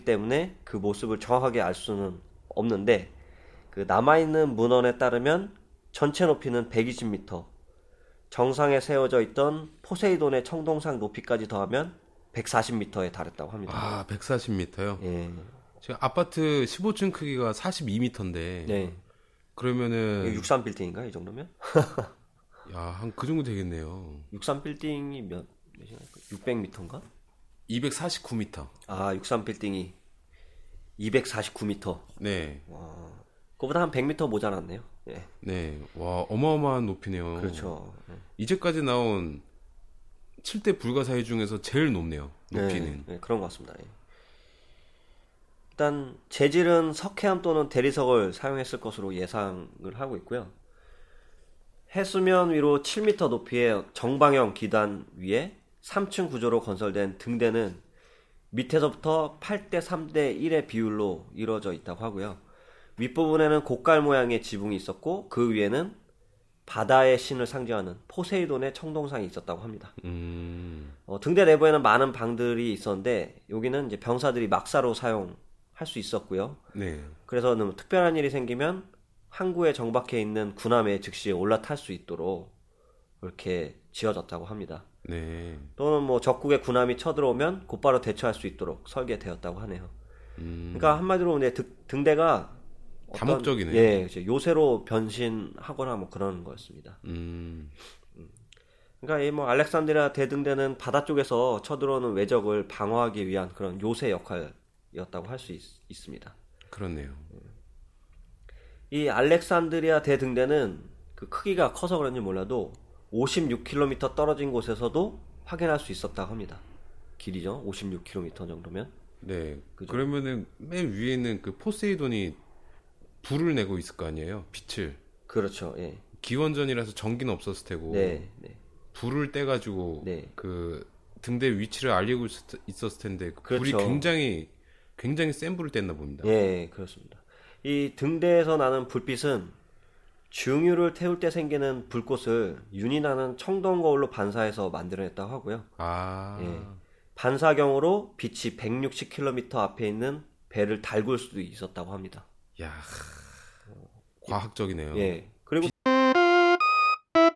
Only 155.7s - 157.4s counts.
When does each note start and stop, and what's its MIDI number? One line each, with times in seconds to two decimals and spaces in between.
155.86 156.12 60
156.15 156.55 65
156.60 156.94 87
157.15 157.28 64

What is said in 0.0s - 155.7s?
때문에 그 모습을 정확하게 알 수는 없는데 그 남아있는 문헌에 따르면 전체 높이는 120m, 정상에 세워져 있던 포세이돈의 청동상 높이까지 더하면 140m에 달했다고 합니다. 아, 140m요? 예, 지금 아파트 15층 크기가 42m인데 네. 그러면은 63 빌딩인가 이 정도면? 야, 한그 정도 되겠네요. 63 빌딩이 몇 몇이나 600m인가? 249m. 아, 63 빌딩이 249m. 네. 그거보다 한 100m 모자랐네요. 예. 네. 와, 어마어마한 높이네요. 그렇죠. 예. 이제까지 나온 7대 불가사의 중에서 제일 높네요. 높이는. 네, 네, 그런 것 같습니다. 예. 일단 재질은 석회암 또는 대리석을 사용했을 것으로 예상을 하고 있고요. 해수면 위로 7m 높이의 정방형 기단 위에 3층 구조로 건설된 등대는 밑에서부터 8대 3대 1의 비율로 이루어져 있다고 하고요. 윗부분에는 곡갈 모양의 지붕이 있었고 그 위에는 바다의 신을 상징하는 포세이돈의 청동상이 있었다고 합니다. 음. 어, 등대 내부에는 많은 방들이 있었는데 여기는 이제 병사들이 막사로 사용 할수 있었고요. 네. 그래서 뭐 특별한 일이 생기면 항구에 정박해 있는 군함에 즉시 올라탈 수 있도록 이렇게 지어졌다고 합니다. 네. 또는 뭐 적국의 군함이 쳐들어오면 곧바로 대처할 수 있도록 설계되었다고 하네요. 음. 그러니까 한마디로 이제 등- 등대가 어떤- 다목적이네요. 예. 요새로 변신하거나 뭐 그런 거였습니다. 음. 그러니까 이뭐 알렉산드리아 대등대는 바다 쪽에서 쳐들어오는 외적을 방어하기 위한 그런 요새 역할 이었다고 할수 있습니다. 그렇네요. 이 알렉산드리아 대등대는 그 크기가 커서 그런지 몰라도 56km 떨어진 곳에서도 확인할 수 있었다고 합니다. 길이죠. 56km 정도면. 네. 그죠. 그러면은 맨 위에는 그 포세이돈이 불을 내고 있을 거 아니에요. 빛을. 그렇죠. 예. 기원전이라서 전기는 없었을 테고 네, 네. 불을 떼 가지고 네. 그 등대 위치를 알리고 있었- 있었을 텐데 그 불이 그렇죠. 굉장히 굉장히 센 불을 뗐나 봅니다. 예, 그렇습니다. 이 등대에서 나는 불빛은 중유를 태울 때 생기는 불꽃을 윤이 나는 청동 거울로 반사해서 만들어냈다고 하고요. 아. 예. 반사경으로 빛이 160km 앞에 있는 배를 달굴 수도 있었다고 합니다. 야. 과학적이네요. 예. 그리고